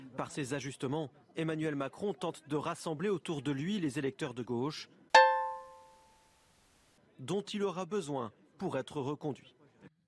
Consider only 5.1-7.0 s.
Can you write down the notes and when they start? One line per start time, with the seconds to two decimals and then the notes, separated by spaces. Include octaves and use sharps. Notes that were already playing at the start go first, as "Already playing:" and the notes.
5.14 C5 A5